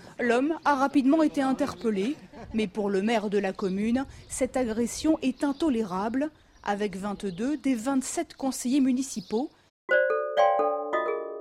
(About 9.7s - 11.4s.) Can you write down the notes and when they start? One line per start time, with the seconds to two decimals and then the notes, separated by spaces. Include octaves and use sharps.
9.89 F#4 C5 D5
10.10 A4
10.37 C#5 D5 F5 G5 G#5 C6
10.59 D4 A4
10.93 F4 F#4 D#5 E5 D#6
11.06 G#4 A#4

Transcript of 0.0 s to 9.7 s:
L'homme a rapidement été interpellé. Mais pour le maire de la commune, cette agression est intolérable. Avec 22 des 27 conseillers municipaux,